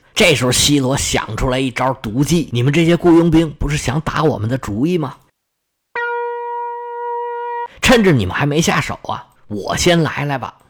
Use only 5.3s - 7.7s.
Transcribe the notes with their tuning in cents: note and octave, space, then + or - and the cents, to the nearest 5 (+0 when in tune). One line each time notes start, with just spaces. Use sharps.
A#4 +40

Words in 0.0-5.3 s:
这时候，西罗想出来一招毒计：你们这些雇佣兵不是想打我们的主意吗？